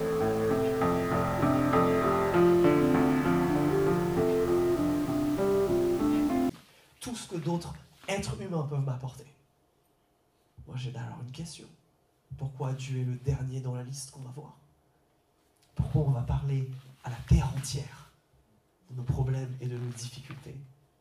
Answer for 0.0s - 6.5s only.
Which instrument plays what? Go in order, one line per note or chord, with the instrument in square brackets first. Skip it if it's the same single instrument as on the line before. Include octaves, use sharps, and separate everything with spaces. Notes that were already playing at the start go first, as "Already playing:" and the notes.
Already playing: [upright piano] A1 A2 C4 [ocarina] A4
[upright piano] A2
C3
F2
F1
[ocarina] F4
[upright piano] C3 [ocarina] D4
[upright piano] F2 [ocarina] A4
[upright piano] F1 [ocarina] G4
[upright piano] F3 [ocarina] F4
[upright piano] D3
[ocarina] D4
C4
[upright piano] D2
[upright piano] F3 [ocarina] C4
[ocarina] D4
[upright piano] D3
[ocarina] G4
[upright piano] F3
[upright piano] C3 [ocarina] A4
[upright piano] F2 [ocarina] F4
[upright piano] F2 [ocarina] D4
[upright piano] C3 [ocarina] D4
[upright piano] G3 [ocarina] G4
[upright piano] C3 [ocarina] F4
[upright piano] A3 [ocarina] D4
[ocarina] C4 [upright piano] F4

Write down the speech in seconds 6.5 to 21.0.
dit. Tout ce que d'autres êtres humains peuvent m'apporter. Moi j'ai alors une question. Pourquoi Dieu est le dernier dans la liste qu'on va voir? Pourquoi on va parler à la terre entière de nos problèmes et de nos difficultés